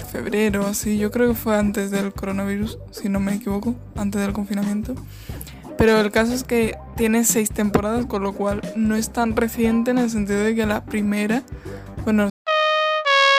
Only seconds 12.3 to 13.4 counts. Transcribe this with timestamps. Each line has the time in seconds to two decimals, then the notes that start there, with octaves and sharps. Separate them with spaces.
12.47 D#5
13.06 C#5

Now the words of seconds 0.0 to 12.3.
febrero, así, yo creo que fue antes del coronavirus, si no me equivoco, antes del confinamiento. Pero el caso es que tiene seis temporadas, con lo cual no es tan reciente en el sentido de que la primera bueno,